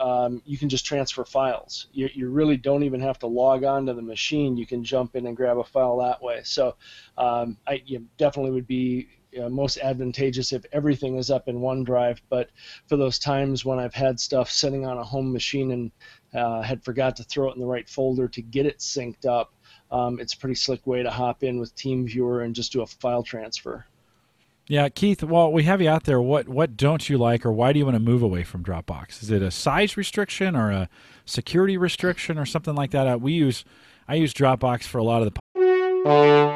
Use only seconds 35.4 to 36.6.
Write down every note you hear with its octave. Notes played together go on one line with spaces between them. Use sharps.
F#4
D3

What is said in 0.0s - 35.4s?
um, you can just transfer files. You, you, really don't even have to log on to the machine. You can jump in and grab a file that way. So um, I you definitely would be uh, most advantageous if everything is up in OneDrive. But for those times when I've had stuff sitting on a home machine and uh, had forgot to throw it in the right folder to get it synced up, um, it's a pretty slick way to hop in with TeamViewer and just do a file transfer. Yeah, Keith. Well, we have you out there. What what don't you like, or why do you want to move away from Dropbox? Is it a size restriction, or a security restriction, or something like that? Uh, we use I use Dropbox for a lot of the